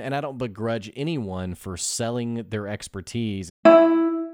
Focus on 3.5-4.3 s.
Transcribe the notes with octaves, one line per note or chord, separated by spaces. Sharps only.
E4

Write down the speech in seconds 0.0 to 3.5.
and I don't begrudge anyone for selling their expertise.